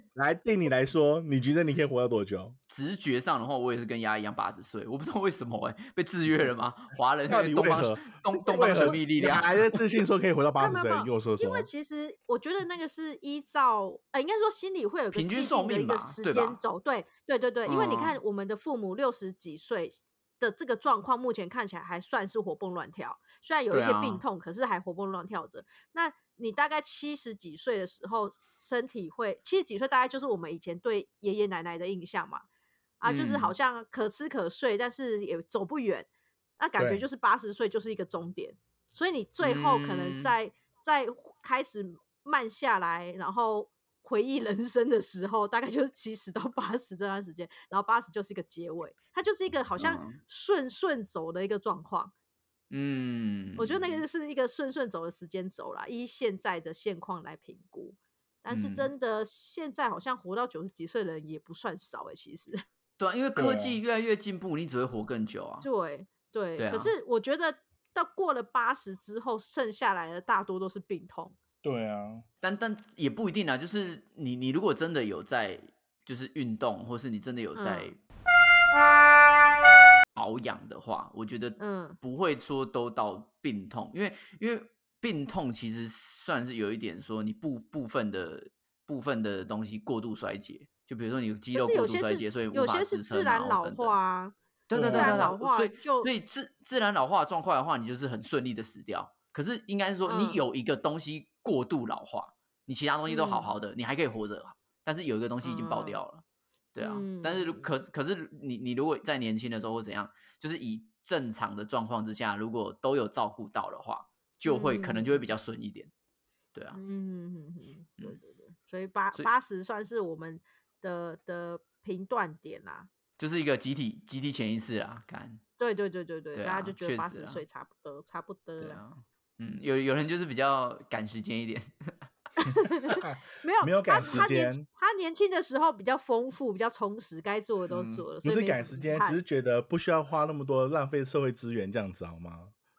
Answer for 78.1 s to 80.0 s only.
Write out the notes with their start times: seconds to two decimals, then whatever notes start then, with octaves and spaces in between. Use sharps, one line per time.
78.27 F5
78.75 D4
79.64 F#5